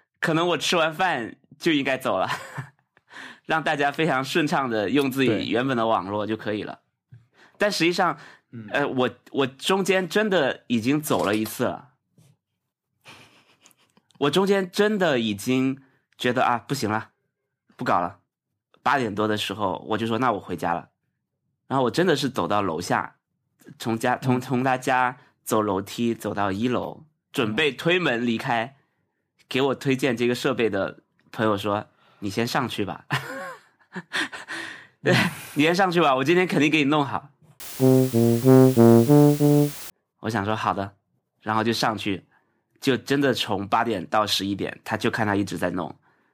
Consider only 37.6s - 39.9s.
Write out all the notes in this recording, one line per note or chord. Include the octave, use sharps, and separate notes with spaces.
C3
A#2
C3
A#2
D3
D3